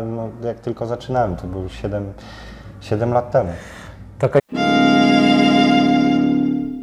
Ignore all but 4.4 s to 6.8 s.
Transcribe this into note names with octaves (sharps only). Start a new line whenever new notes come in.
D1 G#3 F5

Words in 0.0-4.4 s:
no, jak tylko zaczynałem, to było 7, 7 lat temu. Taka